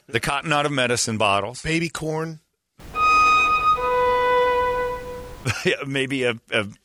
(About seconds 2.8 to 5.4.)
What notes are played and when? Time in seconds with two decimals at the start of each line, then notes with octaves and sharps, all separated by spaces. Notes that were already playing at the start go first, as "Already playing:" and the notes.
2.98 D#6
3.81 B4